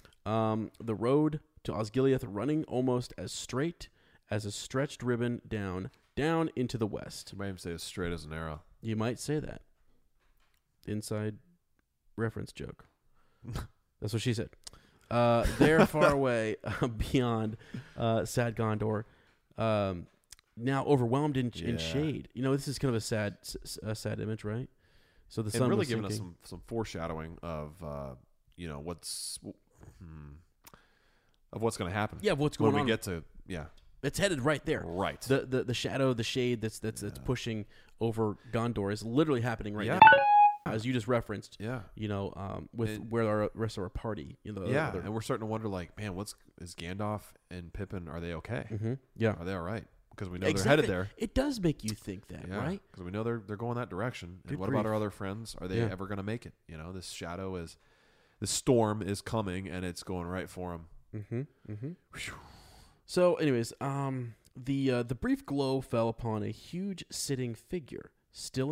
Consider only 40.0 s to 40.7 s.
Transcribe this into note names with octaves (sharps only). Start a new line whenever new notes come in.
A5
F#6
C#5
G#5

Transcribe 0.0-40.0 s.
um, the road to Osgiliath running almost as straight as a stretched ribbon down, down into the west. You might even say as straight as an arrow. You might say that. Inside reference joke. That's what she said. Uh, there, far away, uh, beyond uh, sad Gondor, um, now overwhelmed in, in shade. You know, this is kind of a sad, s- a sad image, right? So the and sun really was giving us some some foreshadowing of uh, you know what's hmm, of what's going to happen. Yeah, what's when going we get to yeah. It's headed right there. Right. The the, the shadow, the shade that's that's that's pushing over Gondor is literally happening right Yeah.